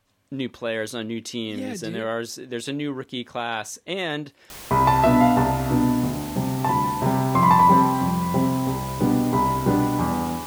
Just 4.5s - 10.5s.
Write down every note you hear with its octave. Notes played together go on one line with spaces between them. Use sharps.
C2 B5
A5
B2 B3 D4 E5
F5
C2 A5
B2 B3 D4
D2
C3 G3
A5
D2 B5
C3 G3
F2 C6
B5
A5
B5
C3 G3 C4
F2
C3 G3 C4
C2
B2 G3 B3 D4
C2 B5
B2 G3 B3 D4
E2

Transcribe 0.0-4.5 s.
new players on new teams Yeah, and there are there's a new rookie class and